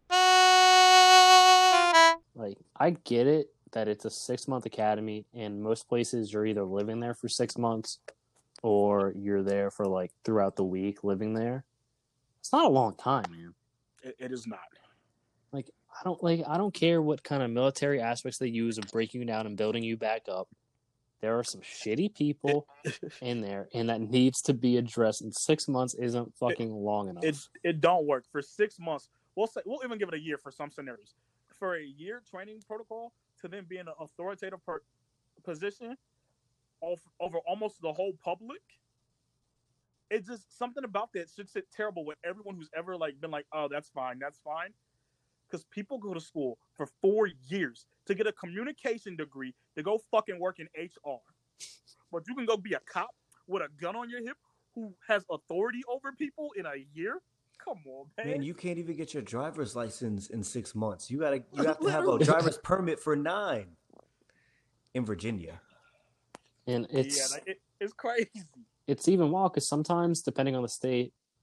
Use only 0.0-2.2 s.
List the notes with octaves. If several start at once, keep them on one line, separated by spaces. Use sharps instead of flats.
F#4
F4
E4